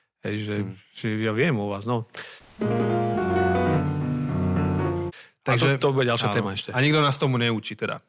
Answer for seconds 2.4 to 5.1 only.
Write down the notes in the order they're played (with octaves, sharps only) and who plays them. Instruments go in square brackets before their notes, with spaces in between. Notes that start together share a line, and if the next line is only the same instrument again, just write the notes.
[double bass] A#2 [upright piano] G#3
[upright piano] A#3
G#3
F4
[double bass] F#2 [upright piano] F#4
[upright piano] F4
F#4
B3
D#3
D3
B2
[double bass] F#2 [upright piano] B2
[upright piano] D3
F#3
F3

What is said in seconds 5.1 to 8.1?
Takže, a to, to bude ďalšia áno. téma ešte. A nikto nás tomu neučí teda.